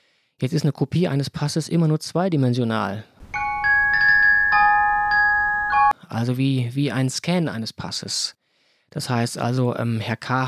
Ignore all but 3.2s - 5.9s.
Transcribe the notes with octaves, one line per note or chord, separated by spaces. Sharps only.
G#5 C#6 F#6 C#7
G#6
A6
G#6
A6
G#6
G#5 C6 D#6 A6
G#6
G#5 C#6 F#6